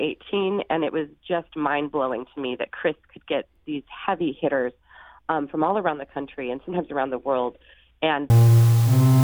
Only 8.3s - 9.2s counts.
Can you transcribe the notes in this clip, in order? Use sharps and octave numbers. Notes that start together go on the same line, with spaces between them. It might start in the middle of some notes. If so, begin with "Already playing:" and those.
Already playing: A#2
C3